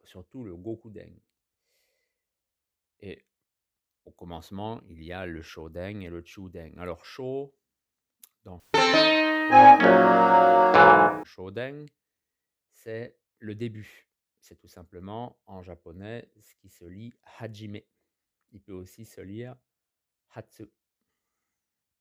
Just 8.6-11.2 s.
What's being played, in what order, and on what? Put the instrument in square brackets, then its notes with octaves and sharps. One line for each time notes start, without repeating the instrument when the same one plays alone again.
[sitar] C4 A4
D#4
[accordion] A#2 C4 G#5
[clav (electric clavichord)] A#1 C#4 [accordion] F#3 A#3
[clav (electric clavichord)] B1 G#2 E3